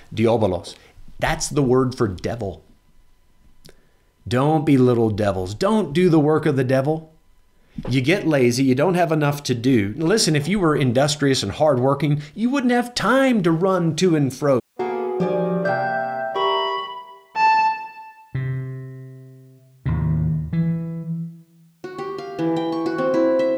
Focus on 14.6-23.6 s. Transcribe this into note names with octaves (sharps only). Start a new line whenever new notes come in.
A#3 B3 F#4 G#4 A4
D#3 F3 G4 D5 G#5
C3 A#3 D5 E5 G5 G6
G4 A#4 E5 B5 C#6
A5
C3
D#2 A2 C3
E3
F#4
G4
F5
E3
G5
C#6
F#4
C4
E4
E5